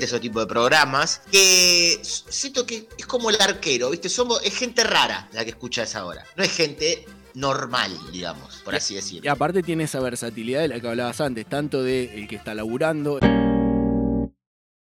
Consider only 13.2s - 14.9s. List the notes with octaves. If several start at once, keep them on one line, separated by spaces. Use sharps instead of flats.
B1 G3 A#3 C#4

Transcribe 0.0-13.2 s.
ese tipo de programas, que siento que es como el arquero, ¿viste? Somos, es gente rara la que escucha a esa hora, no es gente normal, digamos, por así Y decirlo. aparte tiene esa versatilidad de la que hablabas antes, tanto de el que está laburando,